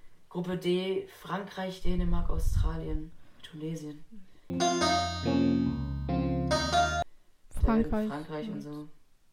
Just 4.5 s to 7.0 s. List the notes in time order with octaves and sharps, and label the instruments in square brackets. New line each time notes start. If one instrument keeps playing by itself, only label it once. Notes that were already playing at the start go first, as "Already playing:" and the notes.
Already playing: [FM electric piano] F#2 F3 C4
[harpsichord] F4
[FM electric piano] F2 [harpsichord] D#4
[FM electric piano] C3 F3 A#3 C#4
C#2
C#3 F3 C4 F4
[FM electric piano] D#2 [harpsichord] D#4
[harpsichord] F4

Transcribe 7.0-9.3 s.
Frankreich. Frankreich und so.